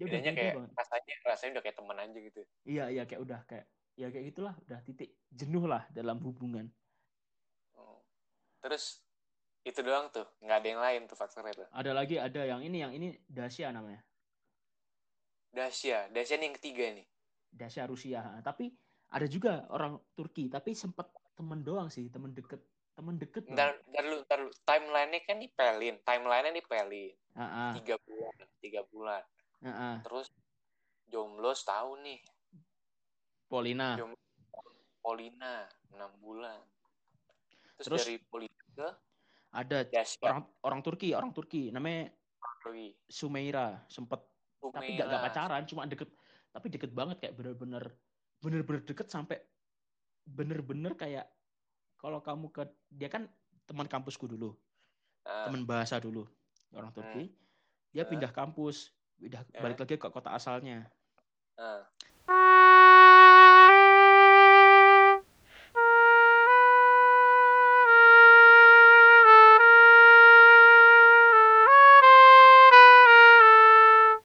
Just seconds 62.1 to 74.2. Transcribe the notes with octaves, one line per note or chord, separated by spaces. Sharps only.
F#4
G4
A#4
B4
A#4
A4
A#4
A4
C#5
C5
B4
A#4
A4